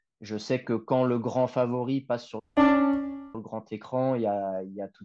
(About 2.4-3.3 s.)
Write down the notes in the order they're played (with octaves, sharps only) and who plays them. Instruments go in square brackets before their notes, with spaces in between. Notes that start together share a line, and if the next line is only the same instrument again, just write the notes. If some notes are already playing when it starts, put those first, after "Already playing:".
[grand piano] C#4 [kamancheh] D4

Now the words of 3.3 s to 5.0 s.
le grand écran, il y a, tout